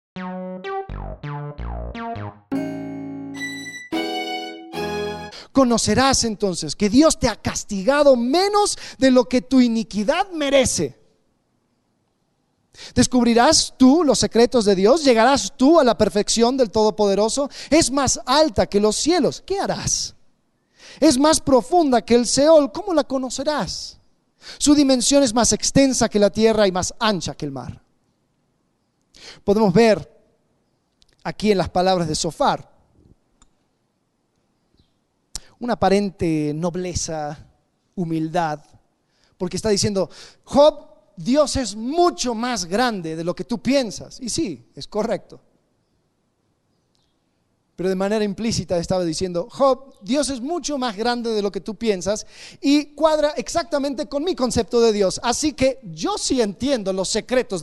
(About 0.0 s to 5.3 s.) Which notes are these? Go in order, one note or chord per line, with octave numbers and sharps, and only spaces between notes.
F#3
G4
G1
D3
A#1
A#3
G#2
A1 C#4 D#4
B6
G#3 B3 E4 G4 F#5
E2 G#3 F4 G#5 A5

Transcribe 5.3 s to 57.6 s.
Conocerás entonces que Dios te ha castigado menos de lo que tu iniquidad merece. ¿Descubrirás tú los secretos de Dios? ¿Llegarás tú a la perfección del Todopoderoso? Es más alta que los cielos. ¿Qué harás? Es más profunda que el Seol, ¿cómo la conocerás? Su dimensión es más extensa que la tierra y más ancha que el mar. Podemos ver aquí en las palabras de Sofar una aparente nobleza, humildad, porque está diciendo, Job, Dios es mucho más grande de lo que tú piensas. Y sí, es correcto pero de manera implícita estaba diciendo, Job, Dios es mucho más grande de lo que tú piensas y cuadra exactamente con mi concepto de Dios. Así que yo sí entiendo los secretos